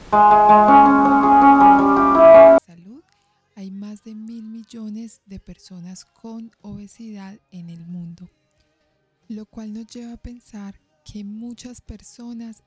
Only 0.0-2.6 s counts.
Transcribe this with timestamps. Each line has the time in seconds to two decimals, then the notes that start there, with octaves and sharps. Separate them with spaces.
0.12 G#3
0.31 G#3
0.49 G#3
0.68 C#4
0.86 C#4
1.05 C#4
1.23 G#4
1.41 C#4
1.60 G3
1.79 G3
1.96 G4
2.15 E4
2.34 C#4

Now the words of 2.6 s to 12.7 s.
Salud, hay más de mil millones de personas con obesidad en el mundo, lo cual nos lleva a pensar que muchas personas